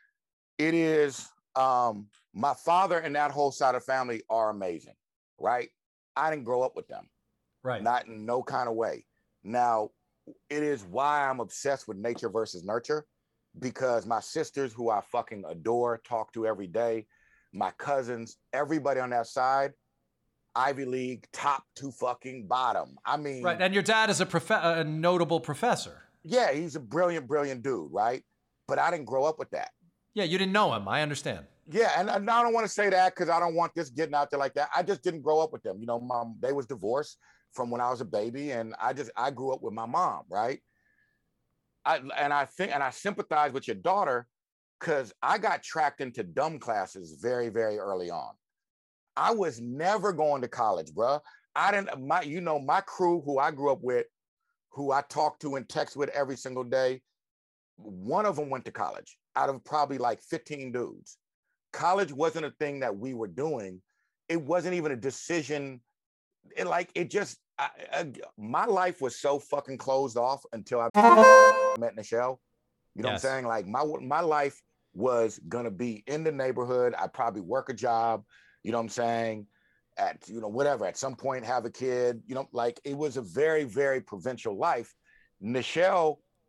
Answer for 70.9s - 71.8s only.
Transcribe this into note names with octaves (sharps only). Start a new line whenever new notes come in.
G#3
A#3
F4
A3
C5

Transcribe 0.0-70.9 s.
It is um, my father and that whole side of family are amazing, right? I didn't grow up with them, right? Not in no kind of way. Now, it is why I'm obsessed with nature versus nurture, because my sisters, who I fucking adore, talk to every day, my cousins, everybody on that side Ivy League, top to fucking bottom. I mean, right. And your dad is a, prof- a notable professor. Yeah, he's a brilliant, brilliant dude, right? But I didn't grow up with that. Yeah, you didn't know him. I understand. Yeah, and, and I don't want to say that because I don't want this getting out there like that. I just didn't grow up with them. You know, mom, they was divorced from when I was a baby, and I just I grew up with my mom, right? I and I think and I sympathize with your daughter because I got tracked into dumb classes very, very early on. I was never going to college, bro. I didn't my you know my crew who I grew up with, who I talked to and text with every single day. One of them went to college out of probably like 15 dudes. College wasn't a thing that we were doing. It wasn't even a decision. It like it just I, I, my life was so fucking closed off until I